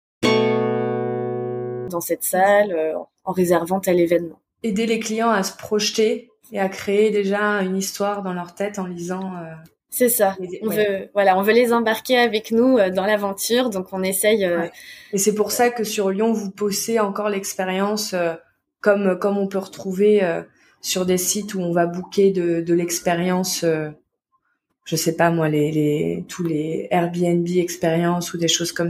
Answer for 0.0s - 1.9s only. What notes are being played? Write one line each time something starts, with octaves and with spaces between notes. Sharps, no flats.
B2 A3 C#6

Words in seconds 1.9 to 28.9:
dans cette salle euh, en réservant tel événement. Aider les clients à se projeter et à créer déjà une histoire dans leur tête en lisant C'est ça. on veut, voilà, on veut les embarquer avec nous dans l'aventure, donc on essaye. Et c'est pour ça que sur Lyon, vous posez encore l'expérience comme comme on peut retrouver sur des sites où on va booker de, de l'expérience je sais pas moi les, les tous les Airbnb expériences ou des choses comme